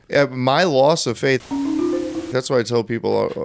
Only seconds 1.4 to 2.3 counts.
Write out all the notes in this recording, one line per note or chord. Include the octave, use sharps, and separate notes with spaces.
C#4
D#4
F4
C5
E4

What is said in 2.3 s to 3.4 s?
That's why I tell people all,